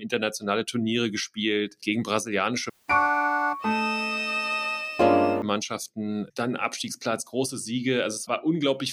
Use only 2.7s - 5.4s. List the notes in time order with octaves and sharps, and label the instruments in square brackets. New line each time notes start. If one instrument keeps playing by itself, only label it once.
[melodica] D4 F#5 [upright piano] C#6 D7
[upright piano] A3 [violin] D#5 E7 [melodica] D#6
[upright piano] G2 C#4 F4 [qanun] G#3 A#3 D4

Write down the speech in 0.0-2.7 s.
internationale Turniere gespielt gegen brasilianische